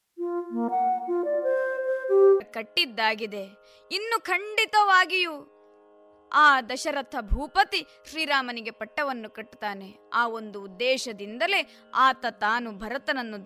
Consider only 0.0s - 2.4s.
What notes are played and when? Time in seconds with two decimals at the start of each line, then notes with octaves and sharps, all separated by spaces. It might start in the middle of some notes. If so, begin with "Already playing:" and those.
0.18 F4
0.51 A#3
0.70 F#5
1.08 F4
1.25 D5
1.43 C5
1.86 C5
2.09 G4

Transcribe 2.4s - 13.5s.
ಕಟ್ಟಿದ್ದಾಗಿದೆ. ಇನ್ನು ಖಂಡಿತವಾಗಿಯೂ ಆ ದಶರಥ ಭೂಪತಿ ಶ್ರೀರಾಮನಿಗೆ ಪಟ್ಟವನ್ನು ಕಟ್ಟುತ್ತಾನೆ. ಆ ಒಂದು ಉದ್ದೇಶದಿಂದಲೇ ಆತ ತಾನು ಭರತನನ್ನು